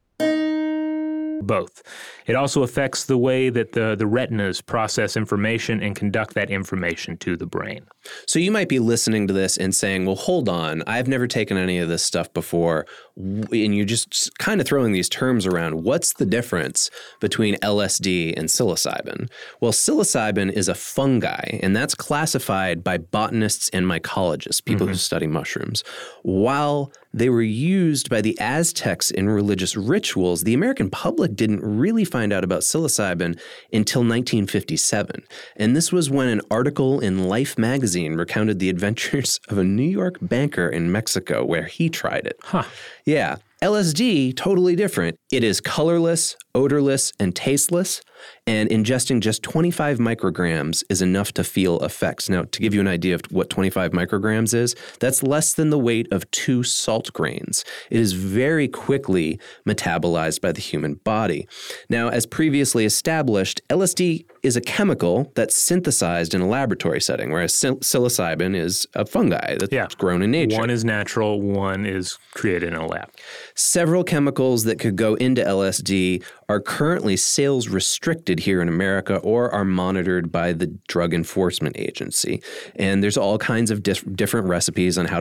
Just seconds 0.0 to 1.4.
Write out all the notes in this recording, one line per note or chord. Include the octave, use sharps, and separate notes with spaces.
D#4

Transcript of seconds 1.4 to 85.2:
both. It also affects the way that the, the retinas process information and conduct that information to the brain. So you might be listening to this and saying, well, hold on, I've never taken any of this stuff before. And you're just kind of throwing these terms around. What's the difference between LSD and psilocybin? Well, psilocybin is a fungi, and that's classified by botanists and mycologists, people mm-hmm. who study mushrooms. While they were used by the Aztecs in religious rituals, the American public didn't really find out about psilocybin until 1957. And this was when an article in Life magazine recounted the adventures of a New York banker in Mexico where he tried it. Huh. Yeah. LSD, totally different. It is colorless, odorless, and tasteless, and ingesting just 25 micrograms is enough to feel effects. Now, to give you an idea of what 25 micrograms is, that's less than the weight of two salt grains. It is very quickly metabolized by the human body. Now, as previously established, LSD is a chemical that's synthesized in a laboratory setting, whereas psilocybin is a fungi that's yeah. grown in nature. One is natural, one is created in a lab. Several chemicals that could go into LSD are currently sales restricted here in America or are monitored by the Drug Enforcement Agency. And there's all kinds of dif- different recipes on how